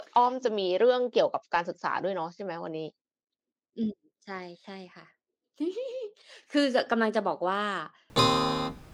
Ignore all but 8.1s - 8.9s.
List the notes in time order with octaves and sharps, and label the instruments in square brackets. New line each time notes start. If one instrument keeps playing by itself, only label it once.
[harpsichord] D#2 C4 C5 D#6